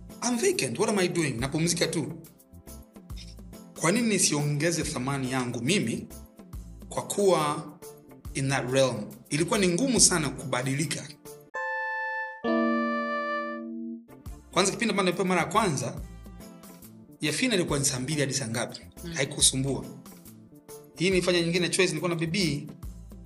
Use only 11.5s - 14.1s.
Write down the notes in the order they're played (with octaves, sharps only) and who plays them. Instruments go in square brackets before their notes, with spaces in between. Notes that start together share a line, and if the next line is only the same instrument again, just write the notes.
[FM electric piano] C5 [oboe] A5
[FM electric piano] A#3 E4 [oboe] D5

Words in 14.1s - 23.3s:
Kwanza kipindi ambacho nipewa mara ya kwanza ya fina ilikuwa ni saa mbili hadi saa ngapi? Haikusumbua. Hii nifanya nyingine choice nilikuwa na bibii